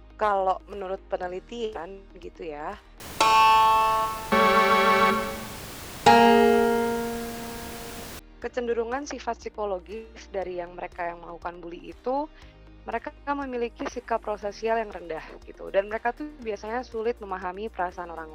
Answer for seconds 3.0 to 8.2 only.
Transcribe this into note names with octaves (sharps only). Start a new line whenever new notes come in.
A3
G3 A3 C#5
A#3 G#4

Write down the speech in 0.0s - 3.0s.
kalau menurut penelitian gitu ya,